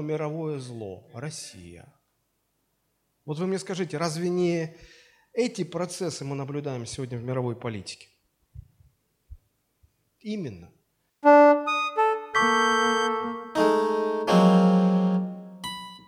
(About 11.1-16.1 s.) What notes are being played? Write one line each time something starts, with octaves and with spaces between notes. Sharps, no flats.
D4
D#6
A4
A#3 A4 C#6 D6 G6 B6
G#3 A3 D#4
F3 F#3 G#3 A#3 C4
B5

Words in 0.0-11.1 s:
мировое зло– Россия. Вот вы мне скажите, разве не эти процессы мы наблюдаем сегодня в мировой политике? Именно.